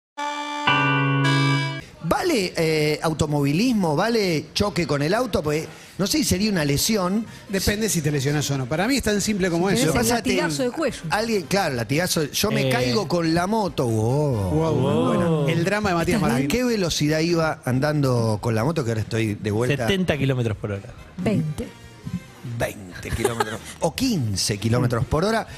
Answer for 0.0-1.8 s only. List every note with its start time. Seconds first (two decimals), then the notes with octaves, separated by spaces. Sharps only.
0.18 D4
0.67 C#3 G4 B4
1.24 E4